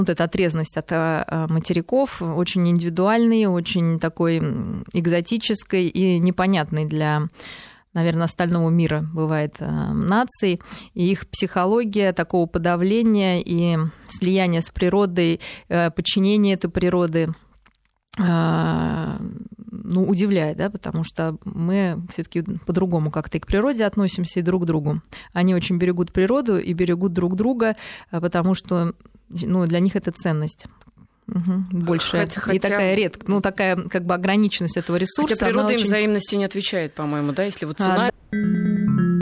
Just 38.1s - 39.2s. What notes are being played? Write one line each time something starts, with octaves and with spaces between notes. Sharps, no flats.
G#3
F3
G#3
G#3
G#3
C#3
F3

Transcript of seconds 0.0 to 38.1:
вот эта отрезанность от материков, очень индивидуальные, очень такой экзотической и непонятной для наверное, остального мира бывает наций, и их психология такого подавления и слияния с природой, э, подчинения этой природы ну, удивляет, да, потому что мы все-таки по-другому как-то и к природе относимся, и друг к другу. Они очень берегут природу и берегут друг друга, потому что ну, для них это ценность. Угу, больше. Хотя, и хотя... такая редкая, ну, такая как бы ограниченность этого ресурса. Хотя природа очень... им взаимностью не отвечает, по-моему, да, если вот цунами